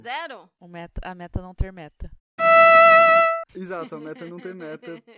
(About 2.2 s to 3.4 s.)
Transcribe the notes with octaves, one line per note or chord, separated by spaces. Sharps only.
E5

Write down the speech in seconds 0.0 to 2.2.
Zero? O meta, a meta não ter meta.